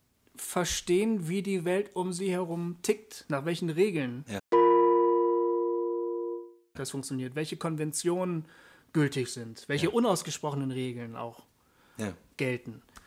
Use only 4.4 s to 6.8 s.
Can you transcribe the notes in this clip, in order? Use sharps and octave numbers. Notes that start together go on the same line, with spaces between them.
F4 A#4 B5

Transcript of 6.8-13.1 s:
das funktioniert, welche Konventionen gültig sind, welche unausgesprochenen Regeln auch Ja. gelten.